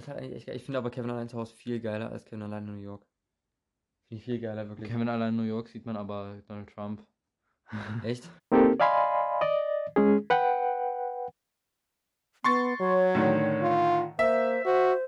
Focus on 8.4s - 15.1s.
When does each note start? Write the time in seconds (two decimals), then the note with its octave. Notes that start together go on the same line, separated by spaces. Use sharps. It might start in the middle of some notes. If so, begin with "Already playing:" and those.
8.52 A#3 C4 D#4 G4 A4 A#4
8.80 D5 D#5 F5 G#5 B5 C6
9.41 D5 D#5
9.96 G#3 C#4 G#4
10.30 B4 F#5 G5
12.44 B3 C6 C#6 A6
12.80 F#3 C#5
13.15 A2 D3 D#3
13.62 F4
14.19 A#3 C5 E5
14.65 F#4 C5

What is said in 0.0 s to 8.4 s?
das ist halt eigentlich echt geil. Ich finde aber Kevin allein zu Hause viel geiler als Kevin allein in New York. Finde ich viel geiler, wirklich. Kevin allein in New York sieht man aber Donald Trump. Echt?